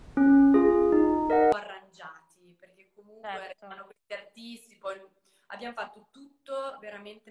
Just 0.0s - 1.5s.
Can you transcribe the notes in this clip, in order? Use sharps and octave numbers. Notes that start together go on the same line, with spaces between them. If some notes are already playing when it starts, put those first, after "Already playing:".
C#4
F4 G#4
D#4
A#4 D#5 F#5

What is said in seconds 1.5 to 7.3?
arrangiati, perché comunque Certo. erano questi artisti, poi abbiamo fatto tutto veramente